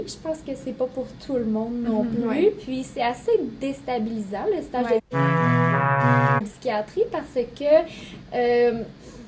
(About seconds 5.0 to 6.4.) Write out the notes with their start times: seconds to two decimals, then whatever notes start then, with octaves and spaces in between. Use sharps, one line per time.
5.12 C#3 E3
5.42 B2
5.72 C#3
6.01 B2